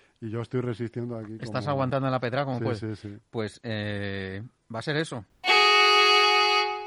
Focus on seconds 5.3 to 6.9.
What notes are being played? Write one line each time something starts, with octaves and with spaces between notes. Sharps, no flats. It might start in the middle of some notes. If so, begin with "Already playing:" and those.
F#4 G#4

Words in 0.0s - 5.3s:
y yo estoy resistiendo aquí. Estás aguantando la petra como sí, Sí, sí. Pues eh, Va a ser eso.